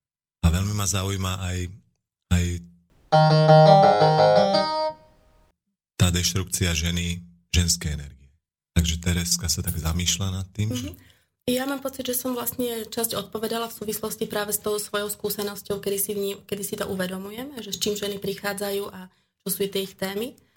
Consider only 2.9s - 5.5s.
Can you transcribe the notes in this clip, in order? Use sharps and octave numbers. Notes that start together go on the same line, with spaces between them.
D#3
D#3
D#3
G3
G#2
D#3
G#2
G3
D#4